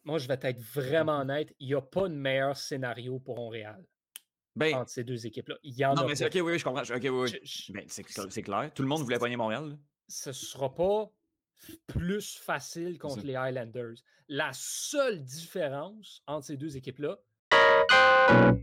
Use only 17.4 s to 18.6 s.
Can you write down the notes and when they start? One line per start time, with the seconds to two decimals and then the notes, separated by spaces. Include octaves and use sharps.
17.51 A#4 C#5 D#5 B5 A#6
17.89 C5 G5 C6 D#6 F#6
18.28 B1 A#2 C#4 B4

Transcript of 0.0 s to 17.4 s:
moi, je vais être vraiment honnête, il n'y a pas de meilleur scénario pour Montréal. Ben, entre ces deux équipes-là. Il y en non, mais c'est OK, oui, je comprends. Ben, c'est clair. Tout le monde voulait pogner Montréal. Ce ne sera pas plus facile contre les Highlanders. La seule différence entre ces deux équipes-là,